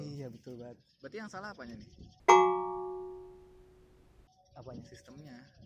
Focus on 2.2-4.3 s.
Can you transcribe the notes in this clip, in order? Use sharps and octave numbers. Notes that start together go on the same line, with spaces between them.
F#4 F5 G#5 A#5 C#6 D6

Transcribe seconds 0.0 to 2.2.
Iya betul banget. Berarti yang salah apanya nih?